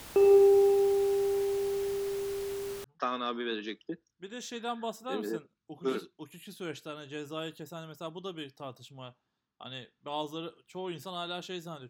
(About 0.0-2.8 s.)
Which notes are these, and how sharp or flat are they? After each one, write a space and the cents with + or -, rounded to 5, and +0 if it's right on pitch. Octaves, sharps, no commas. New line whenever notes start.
G4 +20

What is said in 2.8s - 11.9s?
Kaan abi verecekti. Bir de şeyden bahseder Ee, misin? Hukuki, hukuki süreçte hani cezayı kesen mesela bu da bir tartışma. Hani bazıları çoğu insan hala şey zannediyor.